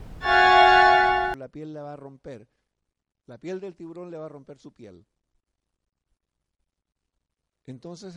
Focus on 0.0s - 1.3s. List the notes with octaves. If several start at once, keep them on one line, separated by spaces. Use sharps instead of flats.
F#4 E5 F5 G#5 C#6 F6 F#6 A6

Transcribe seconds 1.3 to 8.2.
la piel la va a romper. La piel del tiburón le va a romper su piel. Entonces